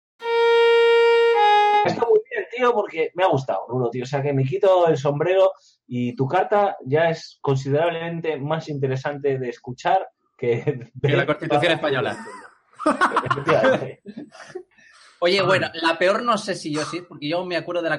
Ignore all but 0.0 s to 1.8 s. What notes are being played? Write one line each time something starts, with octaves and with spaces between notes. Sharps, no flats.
A#4
G#4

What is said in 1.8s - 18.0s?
estado muy bien, tío, porque me ha gustado, Rulo, tío. O sea que me quito el sombrero y tu carta ya es considerablemente más interesante de escuchar que, Que la Constitución española. Oye, bueno, la peor no sé si yo sí, porque yo me acuerdo de la